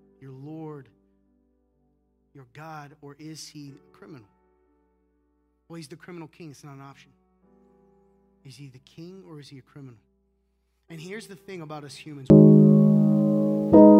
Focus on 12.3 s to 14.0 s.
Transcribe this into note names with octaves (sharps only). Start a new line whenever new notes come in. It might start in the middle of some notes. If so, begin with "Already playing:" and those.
Already playing: D#3 G#3 D#4 F#4 C#5
G#3 D#4 B4 D#5